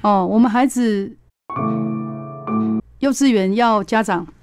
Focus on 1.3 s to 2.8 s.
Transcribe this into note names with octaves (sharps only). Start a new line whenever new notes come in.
C#6
C#3 E3 A3 D6
A2 F#3 A3 D6